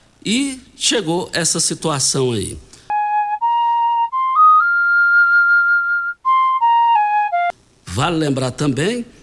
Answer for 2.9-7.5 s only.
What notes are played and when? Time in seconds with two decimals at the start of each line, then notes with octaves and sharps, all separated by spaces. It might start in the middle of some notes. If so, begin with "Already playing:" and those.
Already playing: G#5
3.41 A#5
4.12 C6
4.35 D#6
4.60 F6
6.24 C6
6.60 A#5
6.95 G#5
7.31 F5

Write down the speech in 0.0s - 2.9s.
E chegou essa situação aí.